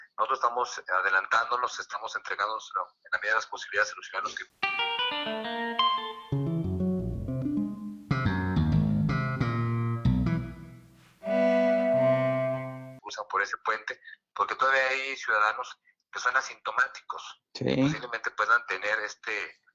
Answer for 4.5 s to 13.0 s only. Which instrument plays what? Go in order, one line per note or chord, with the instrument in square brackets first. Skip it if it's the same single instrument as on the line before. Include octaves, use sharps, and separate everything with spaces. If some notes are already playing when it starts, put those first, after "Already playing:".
[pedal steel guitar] G4
A#4
B4
D4
A3
A#3
C6
A4
[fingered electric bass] C#3
E3
F#2
F#3
A#1
F1
C3
D4
G#3
[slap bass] C3
F#2
D#2
G#1
C3
A#2
B1
E3
[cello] G3 B3 [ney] E5
[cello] C3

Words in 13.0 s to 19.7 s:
cruzan por ese puente, porque todavía hay ciudadanos que son asintomáticos, posiblemente puedan tener este